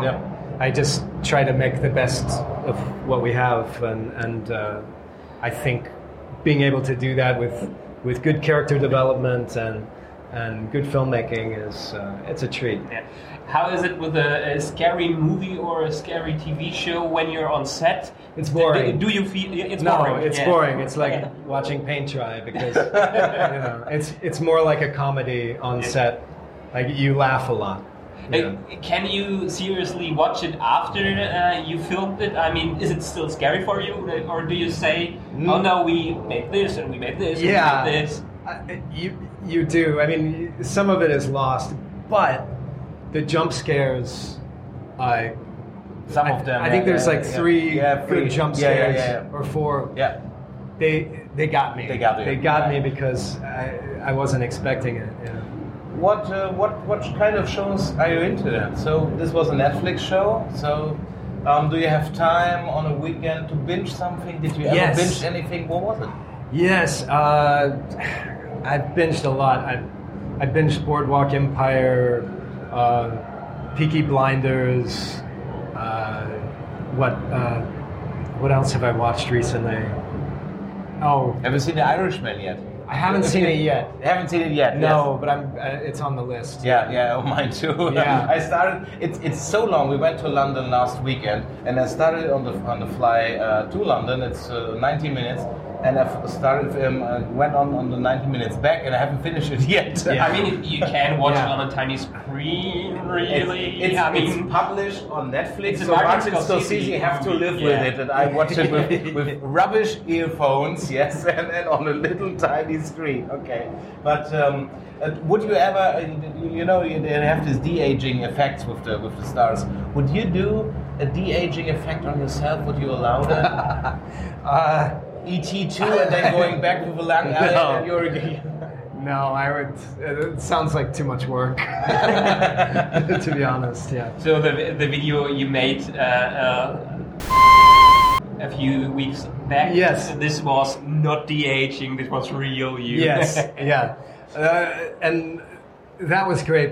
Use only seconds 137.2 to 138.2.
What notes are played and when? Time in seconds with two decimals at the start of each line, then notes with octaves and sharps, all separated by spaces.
137.34 C6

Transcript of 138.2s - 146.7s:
a few weeks back. Yes. This was not de aging. This was real you. yes, yeah, uh, and that was great